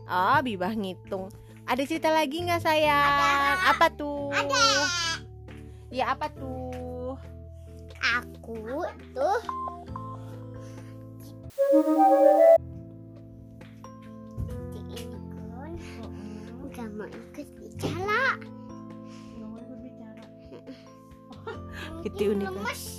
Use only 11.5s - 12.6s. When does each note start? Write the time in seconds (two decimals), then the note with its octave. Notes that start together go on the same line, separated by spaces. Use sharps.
11.58 C#5
11.72 D#4
11.85 D#4
11.98 G5
12.10 C#5
12.23 D5
12.37 E5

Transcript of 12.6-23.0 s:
di nggak mau ikut bicara. Kitty unicorn.